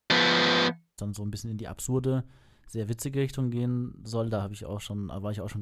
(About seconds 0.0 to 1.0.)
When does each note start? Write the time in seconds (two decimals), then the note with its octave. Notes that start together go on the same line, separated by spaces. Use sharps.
0.10 F3 B3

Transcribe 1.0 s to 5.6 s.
dann so ein bisschen in die absurde, sehr witzige Richtung gehen soll, da habe ich auch schon, da war ich auch schon